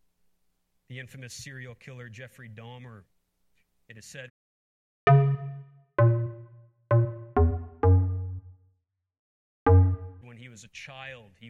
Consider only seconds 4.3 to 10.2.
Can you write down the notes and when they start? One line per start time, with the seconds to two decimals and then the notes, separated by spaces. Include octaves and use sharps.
5.07 C#3
5.99 A#2
6.91 A#2
7.37 E2
7.83 F#2
9.67 F#2